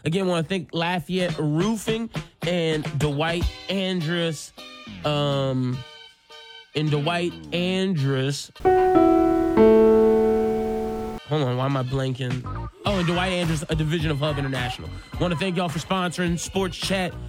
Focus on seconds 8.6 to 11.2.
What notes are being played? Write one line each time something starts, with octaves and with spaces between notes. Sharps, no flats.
F#4
E4
A3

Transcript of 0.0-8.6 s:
Again, want to thank Lafayette Roofing and Dwight Andrus. Um, and Dwight Andrus.